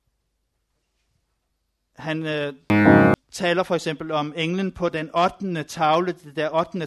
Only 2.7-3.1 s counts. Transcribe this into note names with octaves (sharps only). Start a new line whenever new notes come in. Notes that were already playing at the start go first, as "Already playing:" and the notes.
Already playing: G#2
F2 C#3 F#3 A#3 D#4